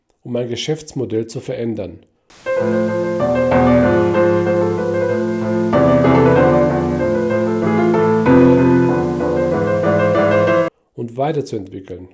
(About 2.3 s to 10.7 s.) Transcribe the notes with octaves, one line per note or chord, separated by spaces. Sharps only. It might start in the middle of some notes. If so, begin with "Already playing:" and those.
C5
A2 F3 B4
C5
A2 F3 C5
C5
E2 B2 D5
C5
E2 B2 C5
D5
G#2 F3
G#2 F3 C5
G#2 F3 C5
A4
G#2 F3 B4
C5
B4
A2 F3 C5
A2 F3
E2 C3 E3 D5
D5
E2 C3 E3 G#4
A4
B4
E2 D3 F3 C5
D5
E2 D3 F3
A2 F3 C5
B4
A2 F3 C5
A4
A2 E3 G#4
F4
A2 E3 A4
F2 C3 F3 B4
B4
F2 C3 F3
E2 D3 F3
E2 D3 F3 B4
C5
G#2 E3 B4
C5
G#2 E3 D5
C5
G#2 E3 D5
C5
E3 C5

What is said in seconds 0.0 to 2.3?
um ein Geschäftsmodell zu verändern